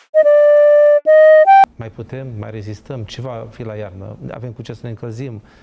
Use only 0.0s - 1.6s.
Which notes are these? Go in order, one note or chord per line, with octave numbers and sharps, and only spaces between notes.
D#5
D5
D#5
G5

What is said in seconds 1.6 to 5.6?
Mai putem? Mai rezistăm? Ce va fi la iarnă? Avem cu ce să ne încălzim?